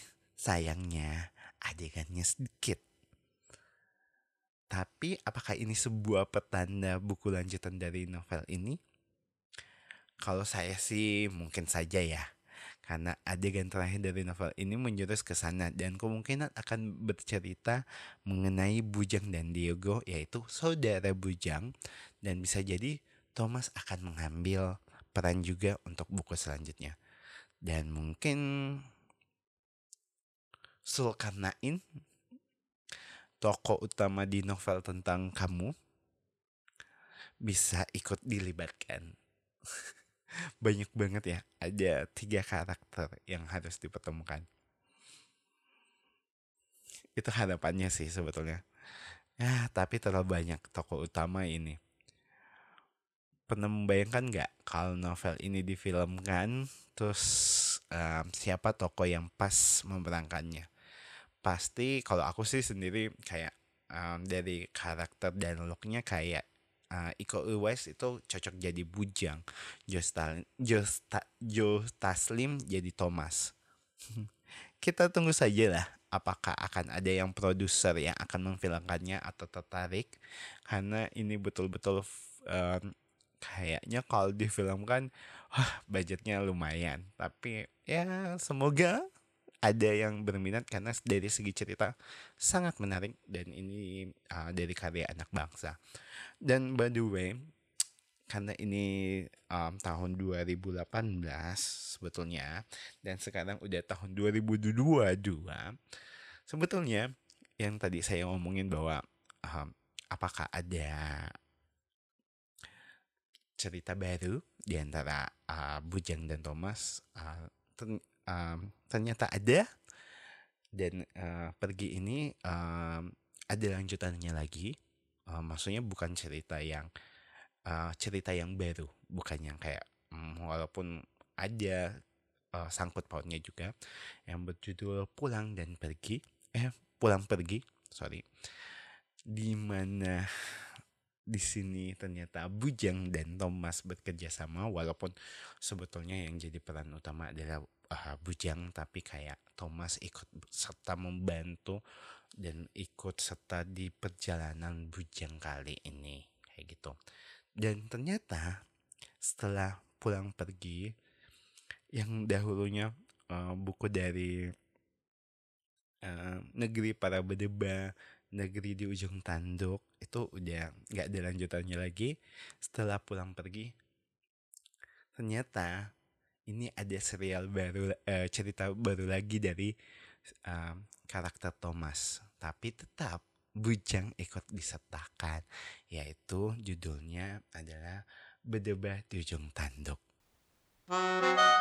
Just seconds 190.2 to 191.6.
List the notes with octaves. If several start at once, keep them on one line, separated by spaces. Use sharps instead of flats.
F#3
F#3 C4
D#5 F#5